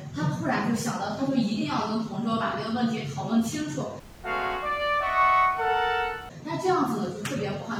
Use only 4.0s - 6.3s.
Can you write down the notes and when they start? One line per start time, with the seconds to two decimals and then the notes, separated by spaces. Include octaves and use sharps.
4.24 G#3 A3 B3 C#4 F#4 F5
4.63 D5
5.00 D#5 E5 F#5 C#6
5.57 A4 A#4 F#5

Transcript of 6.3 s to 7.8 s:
那这样子呢，就特别不好。